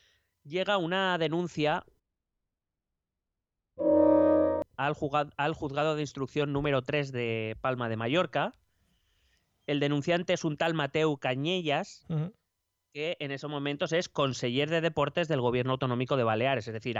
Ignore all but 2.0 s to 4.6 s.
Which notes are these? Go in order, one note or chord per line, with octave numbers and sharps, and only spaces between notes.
F2 D#4 B4 C#5 D5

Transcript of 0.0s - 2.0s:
llega una denuncia